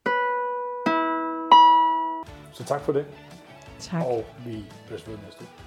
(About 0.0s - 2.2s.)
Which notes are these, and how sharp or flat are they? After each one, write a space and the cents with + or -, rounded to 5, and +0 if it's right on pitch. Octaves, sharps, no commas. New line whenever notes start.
B4 -10
E4 -25
B5 -30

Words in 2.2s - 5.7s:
Så tak for det, Tak. og vi høres ved næste.